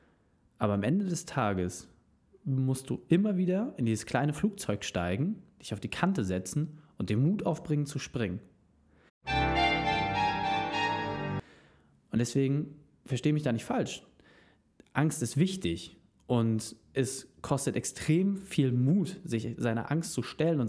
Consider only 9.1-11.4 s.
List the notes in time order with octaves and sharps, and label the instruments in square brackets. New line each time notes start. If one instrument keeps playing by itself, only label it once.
[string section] C2 C3 E3 A3 D4 G5 A5
F5 G5
A1 G2 D#3 G3 G5 A5
G#5 A#5
G#2 E3 A3 D4 G5 A5
G#5 A#5
G1 G2 D3 G3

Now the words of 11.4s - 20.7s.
Und deswegen verstehe mich da nicht falsch. Angst ist wichtig und es kostet extrem viel Mut, sich seiner Angst zu stellen und